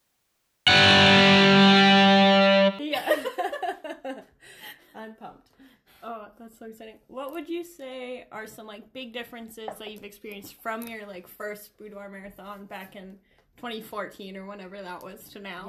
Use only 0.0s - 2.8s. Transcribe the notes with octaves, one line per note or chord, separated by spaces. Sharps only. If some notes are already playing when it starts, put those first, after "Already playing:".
G3 F#5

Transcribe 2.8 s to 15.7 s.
yeah. I'm pumped. Oh, that's so exciting. What would you say are some like big differences that you've experienced from your like first boudoir marathon back in 2014 or whenever that was to now?